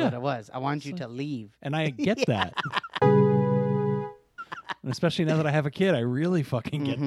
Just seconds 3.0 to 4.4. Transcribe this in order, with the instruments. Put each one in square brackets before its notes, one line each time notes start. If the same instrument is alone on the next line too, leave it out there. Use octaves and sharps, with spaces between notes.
[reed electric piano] A#2 C#3 G3 [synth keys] G#4 B4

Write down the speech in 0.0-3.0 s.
what it was. I wanted you like- to leave. And I get that.